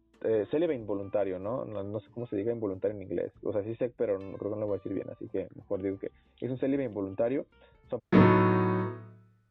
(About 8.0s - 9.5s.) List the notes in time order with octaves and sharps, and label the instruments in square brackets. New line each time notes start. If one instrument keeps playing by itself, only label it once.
[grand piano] A2 F#3 B3 D#4 A4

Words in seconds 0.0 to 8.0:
eh, célibe involuntario, ¿no? ¿no? no sé cómo se diga involuntario en inglés. O sea, sí sé, pero no, creo que no lo voy a decir bien, así que mejor digo que es un célibe involuntario. Son